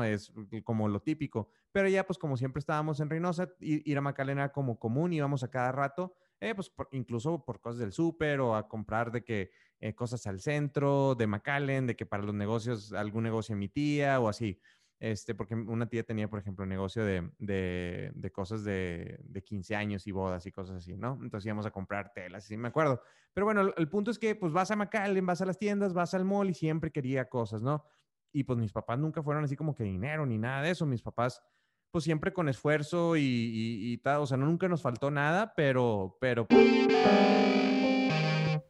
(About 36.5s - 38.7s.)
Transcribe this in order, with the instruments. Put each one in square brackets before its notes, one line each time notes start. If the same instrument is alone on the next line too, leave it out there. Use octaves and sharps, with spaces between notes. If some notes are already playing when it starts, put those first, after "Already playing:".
[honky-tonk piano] A#3 G4 A4 [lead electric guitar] C4
[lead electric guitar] C4 F#5
[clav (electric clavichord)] G3 G#3 B3
[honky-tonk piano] C5
[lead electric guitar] D#3